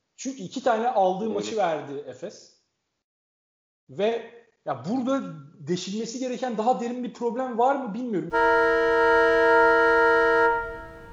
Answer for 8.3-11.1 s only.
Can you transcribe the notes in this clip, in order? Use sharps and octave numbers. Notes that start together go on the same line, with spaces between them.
E4 A#4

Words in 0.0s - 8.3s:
Çünkü iki tane aldığı maçı verdi Efes. Ve ya burada deşilmesi gereken daha derin bir problem var mı bilmiyorum.